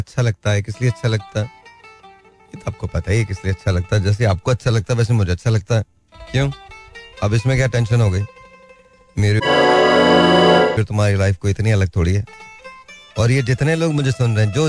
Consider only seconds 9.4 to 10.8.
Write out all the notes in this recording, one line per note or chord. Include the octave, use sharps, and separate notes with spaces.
F2 B2 D3 F3 C#5 B5